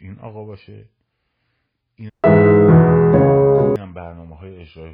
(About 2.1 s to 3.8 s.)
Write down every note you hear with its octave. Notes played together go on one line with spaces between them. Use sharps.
G#2 E3 G#3 E5
E2 B2 G#3
C#2 C#3 G#3 C#5
B2 G#3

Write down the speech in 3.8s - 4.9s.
هم برنامه های اجرای